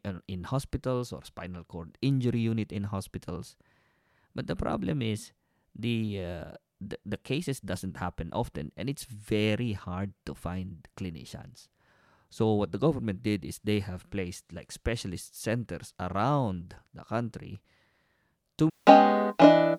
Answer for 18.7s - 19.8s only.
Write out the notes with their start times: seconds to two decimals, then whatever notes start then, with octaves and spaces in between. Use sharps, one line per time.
18.87 G#3 B3 C#4 G4 D#5
19.39 E3 D4 D#5